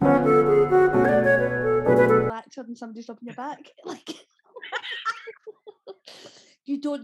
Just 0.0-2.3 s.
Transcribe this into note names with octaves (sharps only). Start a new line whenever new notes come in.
D3 F3 B3 C#4 F4
A4
G#4
F#4
B2 A3 C#4 F#4
C#5
D5
C#5
B4
A4
B2 F#3 A3 D4 G#4 B4
B4
A4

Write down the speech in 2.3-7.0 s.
actor and somebody's rubbing your back. Like you don't